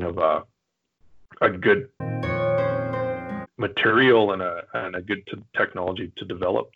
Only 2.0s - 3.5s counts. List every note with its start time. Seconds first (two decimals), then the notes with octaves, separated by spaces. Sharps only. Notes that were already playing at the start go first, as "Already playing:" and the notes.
Already playing: A#2 D#3 C4
2.23 F2 C#5
2.58 C#4 C5
2.93 C4 C5
3.29 G#3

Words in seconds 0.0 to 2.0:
of a a good